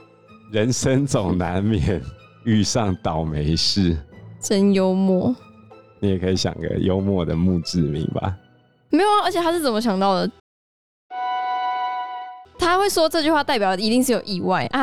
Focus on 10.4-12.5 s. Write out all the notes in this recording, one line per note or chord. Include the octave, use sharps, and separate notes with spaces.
F#5 B5